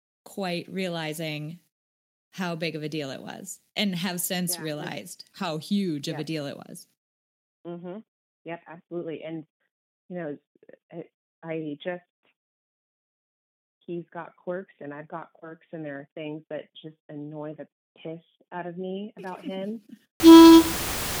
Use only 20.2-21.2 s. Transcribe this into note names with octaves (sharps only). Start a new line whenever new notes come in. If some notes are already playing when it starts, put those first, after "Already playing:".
E4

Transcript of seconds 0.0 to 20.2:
quite realizing how big of a deal it was and have since yeah. realized how huge of a deal it was. Mhm. Yep, absolutely. And you know, I just he's got quirks and I've got quirks and there are things that just annoy the piss out of me about him.